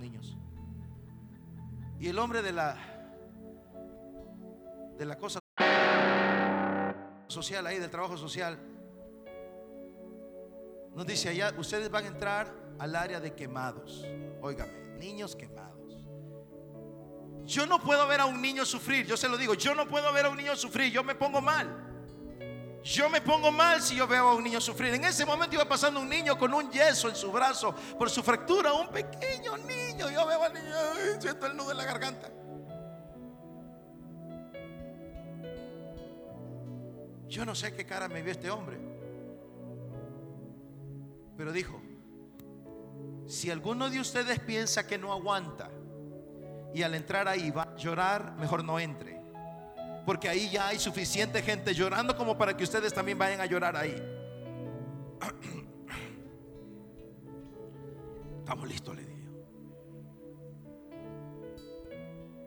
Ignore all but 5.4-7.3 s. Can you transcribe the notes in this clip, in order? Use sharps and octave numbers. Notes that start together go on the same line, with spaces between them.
G2 F#4 C#5 D#5 G5